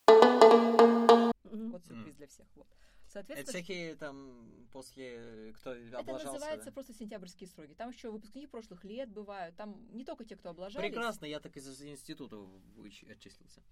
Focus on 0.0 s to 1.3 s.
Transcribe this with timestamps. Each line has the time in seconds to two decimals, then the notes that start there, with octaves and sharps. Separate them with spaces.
0.08 A3
0.22 B3
0.41 A3
0.51 A#3
0.79 A#3
1.09 A#3